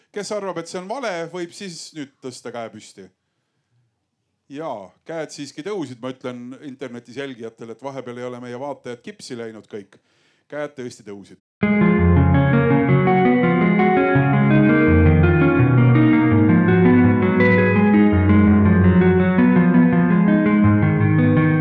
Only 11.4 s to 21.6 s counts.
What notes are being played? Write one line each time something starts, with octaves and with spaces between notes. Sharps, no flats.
G#3
F3
F2
C#3
C#4
A#3
C#3
F#3
F#4
B3
F3
G#3
F#4
C#4
C#3
G#3
D#4
A#3
F2
D#3
F4
C#4
B2
A#3
D#4
A#3
G#2
F3
F#4
B3
G#2
F#3
B4
G#4
G#3
D#4
F#2
G#3
F#2
F3
F#3
F#4
F#3
B3
F3
B3
F3
G#3
D#4
G#3
G#2
D#3
D#3
B3
D#3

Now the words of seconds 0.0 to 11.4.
kes arvab, et see on vale, võib siis nüüd tõsta käe püsti. ja käed siiski tõusid, ma ütlen internetis jälgijatele, et vahepeal ei ole meie vaatajad kipsi läinud kõik. käed tõesti tõusid.